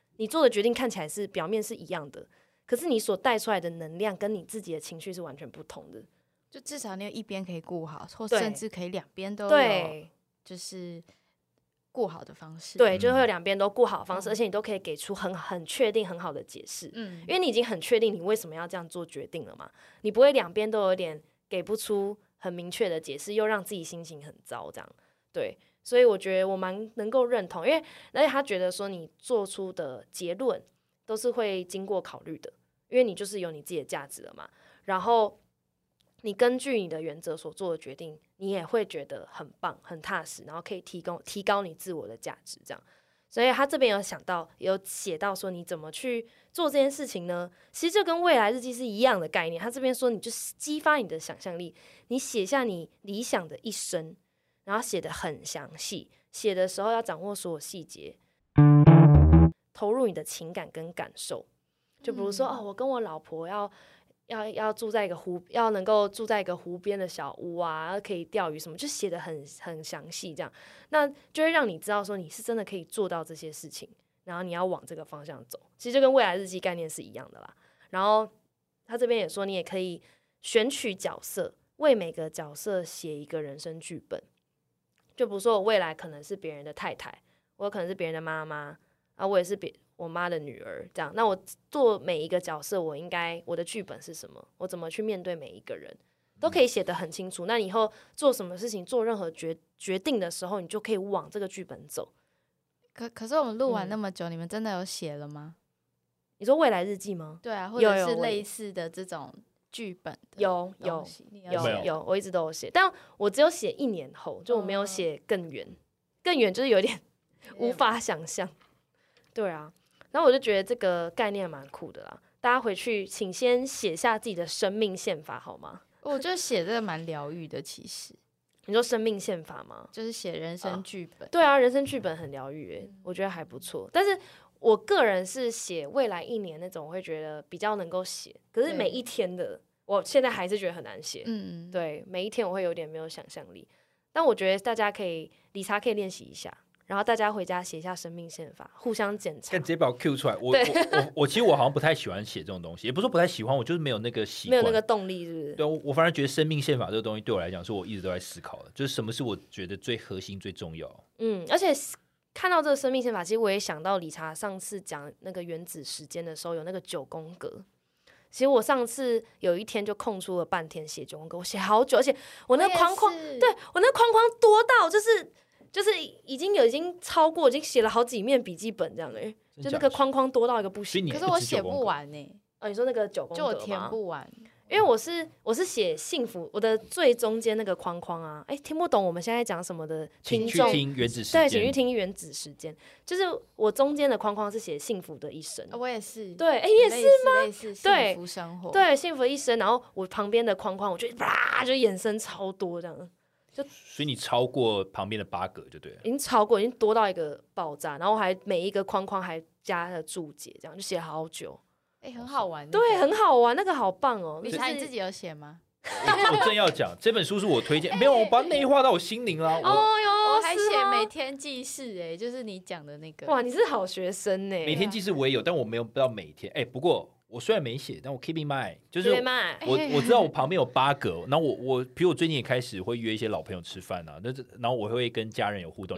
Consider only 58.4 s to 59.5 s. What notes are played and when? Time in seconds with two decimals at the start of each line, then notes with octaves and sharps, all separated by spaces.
58.58 D3
58.87 D3 E3
59.14 D#2
59.32 E3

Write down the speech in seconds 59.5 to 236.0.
投入你的情感跟感受。就比如说，哦，我跟我老婆要要要住在一个湖，要能够住在一个湖边的小屋啊，可以钓鱼什么，就写的很很详细，这样，那就会让你知道说你是真的可以做到这些事情。然后你要往这个方向走，其实就跟未来日记概念是一样的啦。然后他这边也说，你也可以选取角色，为每个角色写一个人生剧本。就比如说，我未来可能是别人的太太，我可能是别人的妈妈啊，我也是别我妈的女儿，这样。那我做每一个角色，我应该我的剧本是什么？我怎么去面对每一个人，都可以写得很清楚。那你以后做什么事情，做任何决决定的时候，你就可以往这个剧本走。可可是我们录完嗯那么久，你们真的有写了吗？你说未来日记吗？对啊，或者是类似的这种剧本的有有有有，我一直都有写，但我只有写一年后，就我没有写更远，更远就是有点无法想象。对啊，然后我就觉得这个概念蛮酷的啦。大家回去请先写下自己的生命宪法好吗？我觉得写这个蛮疗愈的，其实你说生命宪法吗？就是写人啊生剧本。对啊，人生剧本很疗愈诶，我觉得还不错。但是我个人是写未来一年那种，我会觉得比较能够写。可是每一天的，我现在还是觉得很难写。嗯，对，每一天我会有点没有想象力，但我觉得大家可以理查可以练习一下，然后大家回家写一下生命宪法，互相检查看直。接把我 Q 出来，我我 我我其实我好像不太喜欢写这种东西，也不是说不太喜欢，我就是没有那个习惯，没有那个动力，是不是？对，我我反而觉得生命宪法这个东西对我来讲，是我一直都在思考的，就是什么是我觉得最核心、最重要。嗯，而且看到这个生命宪法，其实我也想到理查上次讲那个原子时间的时候，有那个九宫格。其实我上次有一天就空出了半天写九宫格，我写好久，而且我那个框框，对对我那框框多到就是就是已经有已经超过，已经写了好几面笔记本这样哎、就那个框框多到一个不行。可是我写不完呢，哦，你说那个九宫格就我填吗不完。因为我是我是写幸福，我的最中间那个框框啊，哎，听不懂我们现在讲什么的请去听众，听原子时对，请去。听原子时间，就是我中间的框框是写幸福的一生，我也是，对，哎，也是吗？类似对。幸福生活，对，幸福一生，然后我旁边的框框，我就啪就衍生超多这样，所以你超过旁边的八格就对了。已经超过，已经多到一个爆炸，然后还每一个框框还加了注解，这样就写好久，哎，很好玩，对，很好玩，那个好棒哦，理就是查你自己有写吗？我正要讲这本书是我推荐， 没有我把它内化到我心灵啦。哦哟，我还写每天记事，哎，就是你讲的那个，哇，你是好学生呢，每天记事我也有，但我没有到每天。哎，不过我虽然没写，但我 keep in mind，就是？我我知道我旁边有八个，然后我我，比如我最近也开始会约一些老朋友吃饭啊，那这然后我会跟家人有互动。